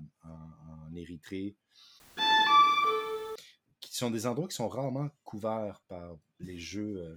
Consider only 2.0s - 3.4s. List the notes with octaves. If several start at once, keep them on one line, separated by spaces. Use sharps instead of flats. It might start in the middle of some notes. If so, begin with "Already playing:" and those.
A5
D6
A4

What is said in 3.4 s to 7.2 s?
qui sont des endroits qui sont rarement couverts par les jeux.